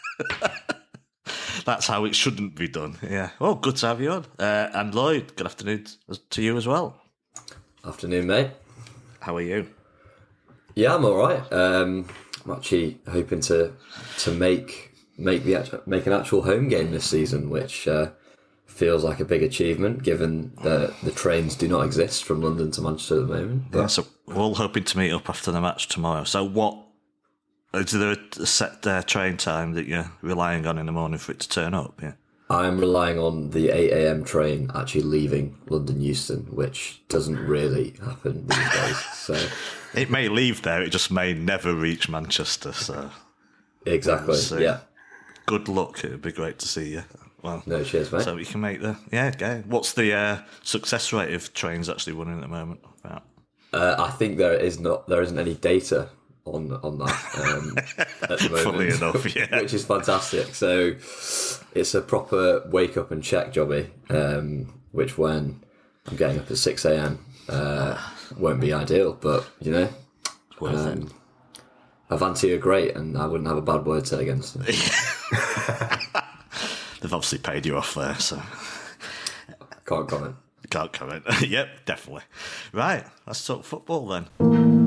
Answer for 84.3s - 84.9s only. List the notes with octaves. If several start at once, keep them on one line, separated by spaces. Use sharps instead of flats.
A2 E3 A#3